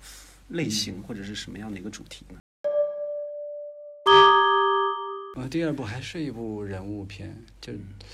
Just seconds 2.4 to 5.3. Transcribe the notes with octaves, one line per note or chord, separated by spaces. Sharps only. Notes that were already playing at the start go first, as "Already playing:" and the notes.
D5
G4 A#5 D6 D#6 G#6 G7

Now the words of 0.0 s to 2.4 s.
类型或者是什么样的一个主题呢？